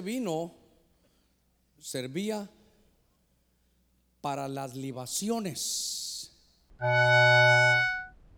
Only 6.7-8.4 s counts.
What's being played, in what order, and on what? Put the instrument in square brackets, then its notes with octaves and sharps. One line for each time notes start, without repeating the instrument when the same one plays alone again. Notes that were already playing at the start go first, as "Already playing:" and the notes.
[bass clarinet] B2 [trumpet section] F#5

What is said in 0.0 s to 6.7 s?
vino servía para las libaciones.